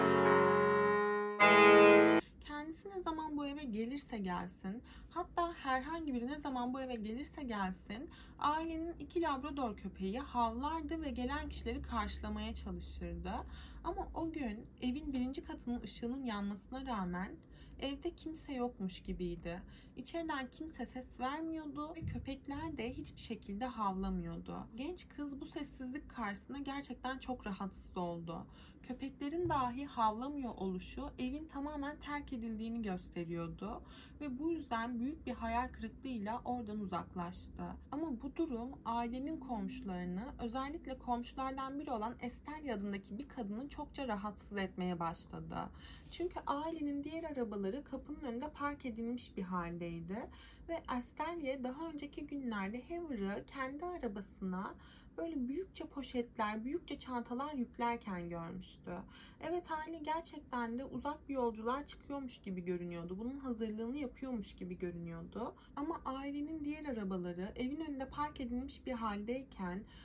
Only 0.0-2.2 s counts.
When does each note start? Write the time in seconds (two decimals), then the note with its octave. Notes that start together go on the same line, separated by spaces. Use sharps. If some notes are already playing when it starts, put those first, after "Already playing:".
Already playing: F#2 C#3 F#3 A3
0.24 G#3
1.40 A2 E3 G#3